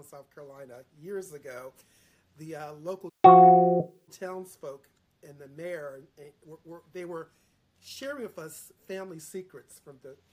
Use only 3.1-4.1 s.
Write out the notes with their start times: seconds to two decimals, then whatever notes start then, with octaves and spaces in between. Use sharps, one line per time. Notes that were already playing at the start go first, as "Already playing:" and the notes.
3.24 F3 F#4